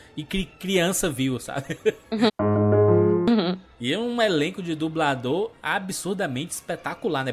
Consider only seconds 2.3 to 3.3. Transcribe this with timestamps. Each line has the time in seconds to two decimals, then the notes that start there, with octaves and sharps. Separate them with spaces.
2.39 G#2
2.56 G#2
2.72 G#3
2.88 F3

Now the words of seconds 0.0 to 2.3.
e que criança viu, sabe?